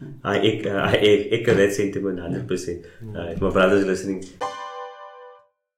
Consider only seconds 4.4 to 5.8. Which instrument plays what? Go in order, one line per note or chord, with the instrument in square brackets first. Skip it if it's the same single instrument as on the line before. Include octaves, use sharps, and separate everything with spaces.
[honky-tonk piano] B4 D5 G5 C6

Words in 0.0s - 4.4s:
I, ec- uh, I echo that sentiment 100%. Uh, if my brother's listening,